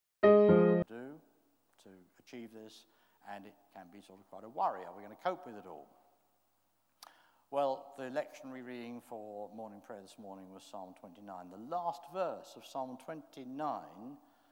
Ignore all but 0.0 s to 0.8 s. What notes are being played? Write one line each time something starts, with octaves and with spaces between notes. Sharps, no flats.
G#3 D#5
F3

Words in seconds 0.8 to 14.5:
do to achieve this, and it can be sort of quite a worry. Are we going to cope with it all? Well, the lectionary reading for morning prayer this morning was Psalm 29. The last verse of Psalm 29